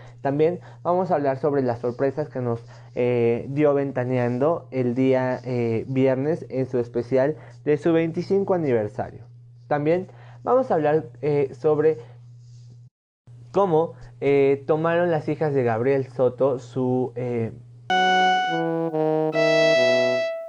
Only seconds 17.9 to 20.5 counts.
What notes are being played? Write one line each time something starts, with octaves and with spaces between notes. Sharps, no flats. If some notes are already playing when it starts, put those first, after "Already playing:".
Already playing: F#3 F#5
E3
D#3
D#3 E5
B2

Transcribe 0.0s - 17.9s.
También vamos a hablar sobre las sorpresas que nos eh, dio Ventaneando el día eh, viernes en su especial de su 25 aniversario. También vamos a hablar sobre cómo tomaron las hijas de Gabriel Soto su